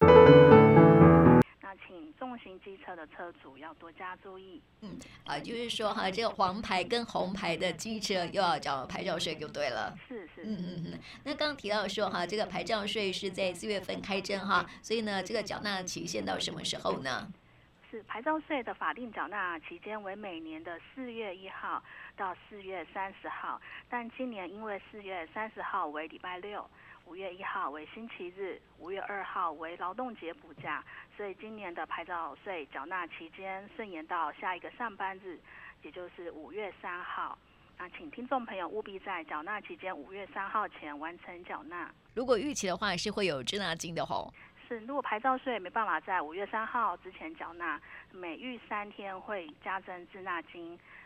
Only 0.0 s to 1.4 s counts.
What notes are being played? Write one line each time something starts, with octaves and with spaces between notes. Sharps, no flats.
E2 A4
B4
A4
D3 B4
A2 A4
E3
E2
B2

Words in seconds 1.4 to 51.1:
那请重型机车的车主要多加注意。嗯，啊，就是说哈，这个黄牌跟红牌的机车又要缴牌照税就对了。是是，嗯嗯嗯。那刚刚提到说哈，这个牌照税是在四月份开征哈，所以呢，这个缴纳期限到什么时候呢？是牌照税的法定缴纳期间为每年的四月一号到四月三十号，但今年因为四月三十号为礼拜六。五月一号为星期日，五月二号为劳动节补假，所以今年的牌照税缴纳期间顺延到下一个上班日，也就是五月三号。那请听众朋友务必在缴纳期间五月三号前完成缴纳。如果逾期的话，是会有滞纳金的吼。是，如果牌照税没办法在五月三号之前缴纳，每逾三天会加征滞纳金。